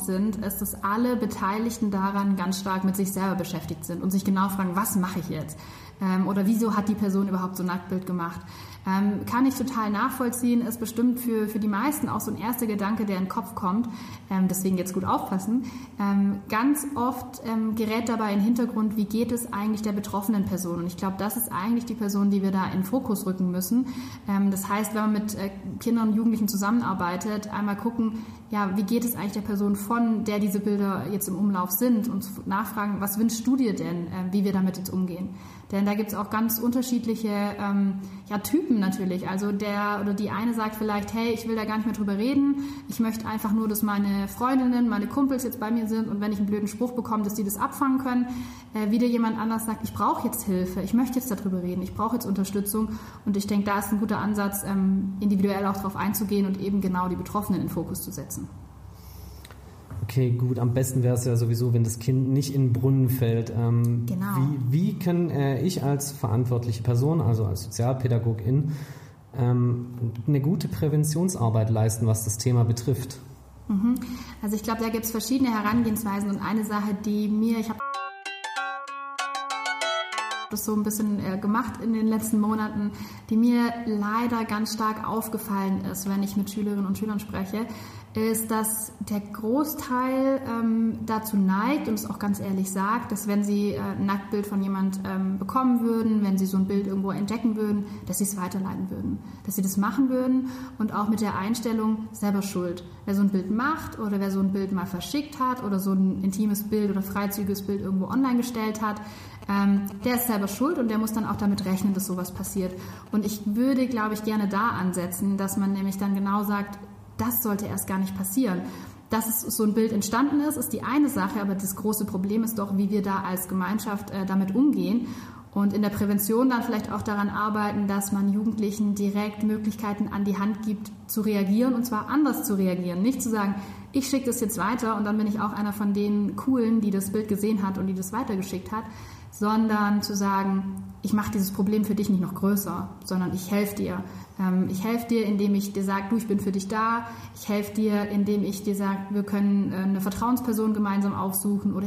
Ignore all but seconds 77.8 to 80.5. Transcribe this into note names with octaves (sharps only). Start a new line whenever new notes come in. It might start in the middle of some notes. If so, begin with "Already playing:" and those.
Already playing: C#4
G4
G4
A5
C#4 G5
C#4
C#4 F#5
G5
A4 G5
F#5
F#4 E5
A3
A5
G5